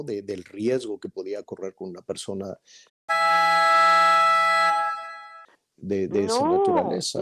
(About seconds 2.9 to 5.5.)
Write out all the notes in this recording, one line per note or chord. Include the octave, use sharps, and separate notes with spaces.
E5 G#5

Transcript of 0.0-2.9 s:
De, del riesgo que podía correr con una persona